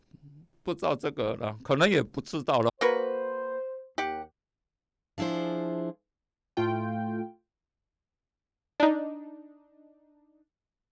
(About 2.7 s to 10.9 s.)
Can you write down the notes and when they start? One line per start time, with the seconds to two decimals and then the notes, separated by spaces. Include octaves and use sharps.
2.81 A#3 F#4 B4 C5
3.98 D#2 G4 F#5
5.18 F3 D4 E4 G#4 C5
6.57 A2 A3 F4 G5
8.80 D4 D#4